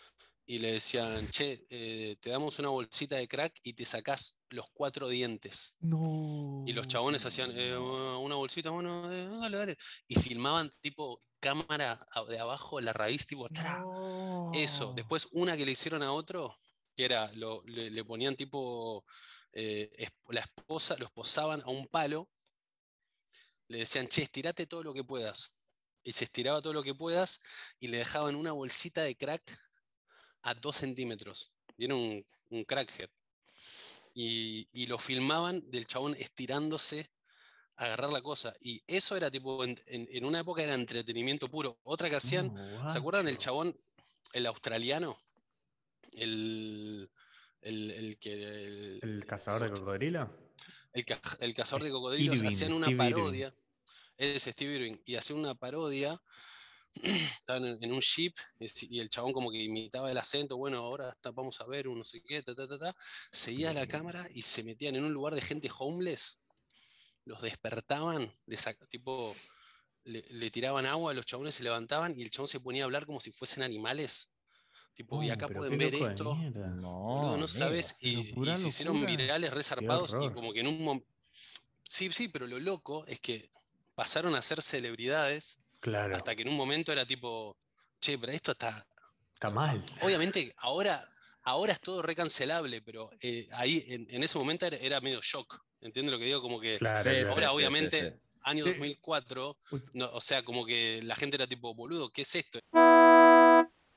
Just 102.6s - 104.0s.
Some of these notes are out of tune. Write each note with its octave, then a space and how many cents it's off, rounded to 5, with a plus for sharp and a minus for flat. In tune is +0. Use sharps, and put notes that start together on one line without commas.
B3 +0 E4 +0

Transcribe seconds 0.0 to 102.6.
y le decían, che, eh, te damos una bolsita de crack y te sacás los cuatro dientes. No. Y los chabones hacían eh, una bolsita, bueno, eh, dale, dale. Y filmaban tipo cámara de abajo, la raíz, tipo, ¡tra! Eso, después una que le hicieron a otro, que era, lo- le, le ponían tipo, eh, la esposa, los posaban a un palo, le decían, che, estirate todo lo que puedas. Y se estiraba todo lo que puedas y le dejaban una bolsita de crack a dos centímetros. Y era un, un crackhead. Y, y lo filmaban del chabón estirándose a agarrar la cosa. Y eso era tipo, en, en- en una época era entretenimiento puro. Otra que hacían, ¿Se acuerdan del chabón, el australiano? El, el, el que. El, ¿El cazador de cocodrilo? El ca- el cazador de cocodrilos. Irving, hacían una Steve Irving. parodia. Es Steve Irving. Y hacían una parodia. Estaban en, en un jeep y el chabón como que imitaba el acento. Bueno, ahora está- vamos a ver un no sé qué. Ta, ta, ta, ta. Seguía la cámara y se metían en un lugar de gente homeless. Los despertaban, de tipo. Le, le tiraban agua, los chabones se levantaban y el chabón se ponía a hablar como si fuesen animales. Tipo, y acá pueden ver esto. No, no amigo. sabes. Y, locura, y se hicieron locura. virales, resarpados. Y como que en un momento. Sí, sí, pero lo loco es que pasaron a ser celebridades Claro, hasta que en un momento era tipo, che, pero esto está. está mal. Obviamente, ahora, ahora es todo recancelable, pero eh, ahí en, en ese momento era, era medio shock. ¿Entiendes lo que digo? Como que Claro, Sí, ahora, sí, sí, obviamente, sí, sí. Año Sí. 2004, Ust- no, o sea, como que la gente era tipo, boludo, ¿qué es esto?